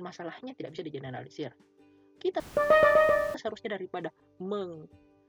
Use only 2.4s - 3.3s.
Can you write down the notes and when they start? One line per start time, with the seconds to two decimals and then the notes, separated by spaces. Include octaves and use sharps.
2.57 D5
2.70 D#5
2.83 D5
2.95 D#5
3.09 D5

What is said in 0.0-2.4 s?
masalahnya tidak bisa digeneralisir kita